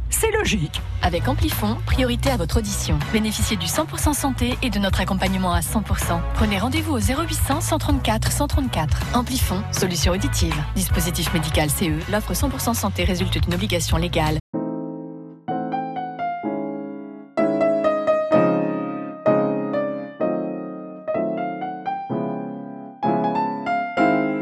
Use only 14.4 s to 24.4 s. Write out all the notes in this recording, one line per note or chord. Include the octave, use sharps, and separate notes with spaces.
E3 A3 C4 D#4
E3 A3 C4 D#4 F#5
G5
F#5
F5
D#3 G#3 C#4 E4
D#3 G#3 C#4 E4 E5
E5
D#5
D#5
C#3 F3 G#3 C4 D#4 D#5
C#3 F3 G#3 C4 D#4 D#5
D5
D#3 F#3 A3 C4 F4 D#5
D#5
D#3 F#3 A3 C4 F4 E5
F5
F#5
G5
C#3 F3 G#3 B3 E4
C#3 F3 G#3 B3 E4 G#5
G#5
A5
F5
D#3 G#3 C4 E4 F5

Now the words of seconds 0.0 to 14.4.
C'est logique. Avec Amplifon, priorité à votre audition. Bénéficiez du 100% santé et de notre accompagnement à 100%. Prenez rendez-vous au 0800 134 134. Amplifon, solution auditive. Dispositif médical CE, l'offre 100% santé résulte d'une obligation légale.